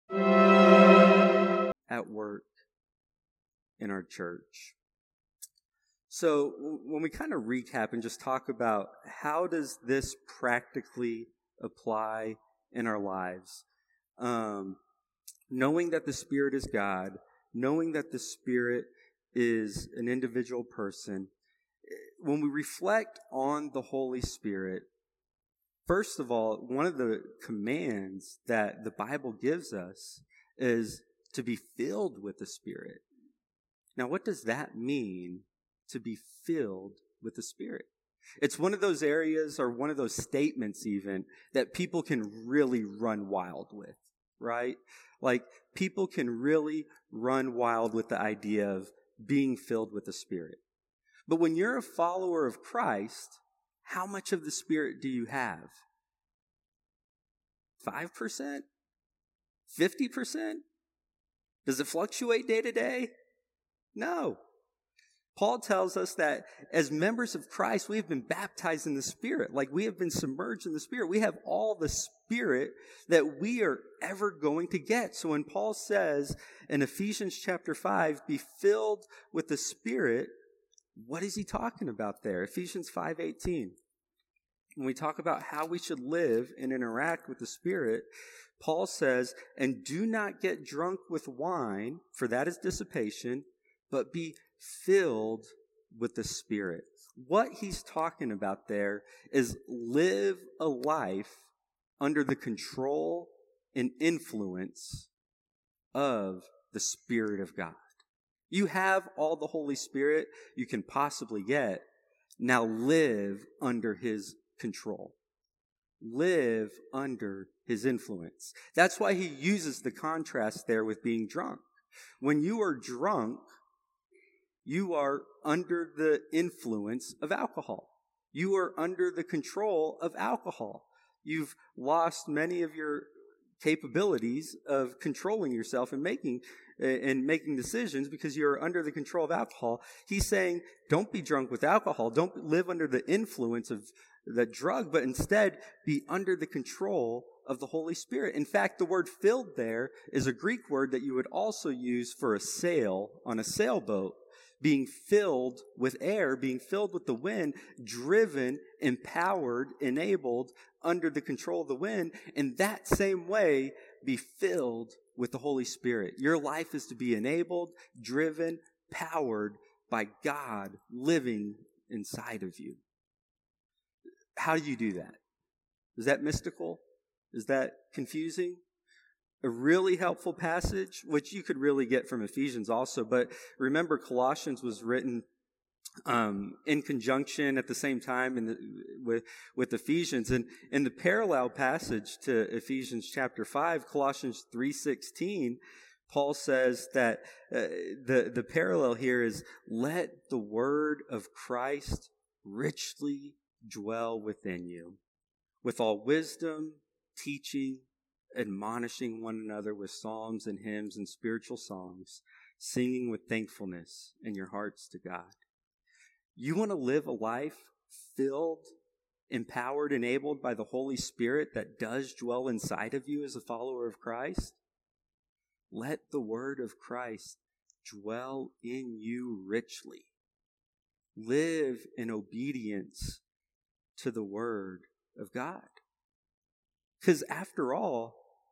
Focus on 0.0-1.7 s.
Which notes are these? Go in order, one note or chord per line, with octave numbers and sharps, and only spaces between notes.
F#3 G3 F4 C5 E5